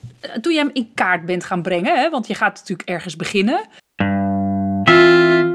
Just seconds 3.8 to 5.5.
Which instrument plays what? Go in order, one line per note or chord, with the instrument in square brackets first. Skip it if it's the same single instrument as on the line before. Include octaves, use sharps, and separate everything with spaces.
[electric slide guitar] G2
[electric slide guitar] E3 C4 E5 [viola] F4